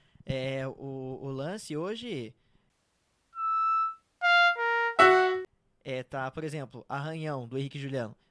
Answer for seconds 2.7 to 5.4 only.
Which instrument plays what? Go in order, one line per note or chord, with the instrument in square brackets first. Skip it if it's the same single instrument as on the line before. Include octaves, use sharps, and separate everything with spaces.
[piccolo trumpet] E6
F5
A#4
[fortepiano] F#4 E5 [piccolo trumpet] F#5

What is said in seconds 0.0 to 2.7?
É, o, o lance hoje